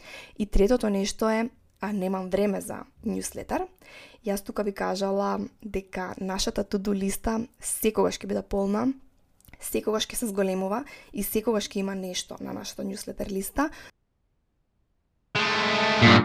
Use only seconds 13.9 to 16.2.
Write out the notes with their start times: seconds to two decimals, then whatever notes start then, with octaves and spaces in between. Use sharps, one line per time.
15.36 G#3 A3
16.02 G2 A#2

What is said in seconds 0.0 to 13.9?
И третото нешто е а немам време за ньюслетер. Јас тука ви кажала дека нашата туду листа секогаш ќе биде полна, секогаш ќе се зголемува и секогаш ќе има нешто на нашата ньюслетер листа,